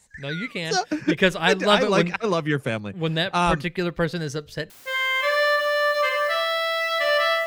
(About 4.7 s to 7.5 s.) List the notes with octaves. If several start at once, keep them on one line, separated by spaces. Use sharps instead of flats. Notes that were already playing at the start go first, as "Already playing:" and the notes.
C5
D5
D5
D5
C5
D5
E5
D5
E5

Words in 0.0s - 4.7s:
no, you can So- because I love it like. when, I love your family. when that Um, particular person is upset.